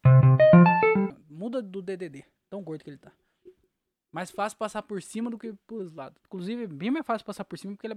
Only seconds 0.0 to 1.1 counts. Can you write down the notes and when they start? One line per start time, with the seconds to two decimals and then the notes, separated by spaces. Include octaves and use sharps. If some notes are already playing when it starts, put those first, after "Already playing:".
0.05 C3
0.23 C3
0.40 D#5
0.53 F3
0.66 A5
0.83 A4
0.95 G3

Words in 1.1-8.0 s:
ó. Muda do DDD. Tão gordo que ele tá. Mais fácil passar por cima do que pros lados. Inclusive, bem mais fácil passar por cima porque ele é